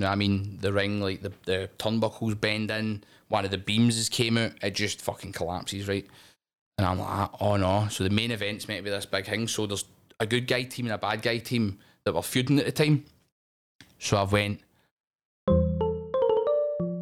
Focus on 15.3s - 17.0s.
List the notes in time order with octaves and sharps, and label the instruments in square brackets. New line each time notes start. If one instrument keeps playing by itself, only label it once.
[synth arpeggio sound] E2 E3 G3 C5
A4
C5
A#4
A4
A#4
D5
F3